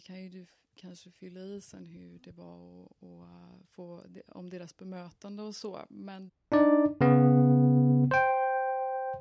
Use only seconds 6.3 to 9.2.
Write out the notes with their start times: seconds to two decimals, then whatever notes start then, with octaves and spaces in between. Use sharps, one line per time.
6.52 D4 D#4 D5
7.01 C#3 B3
8.11 C5 G5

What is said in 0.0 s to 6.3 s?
kan ju du kanske fylla i sen hur det var och, och eh, få om deras bemötande och så. Men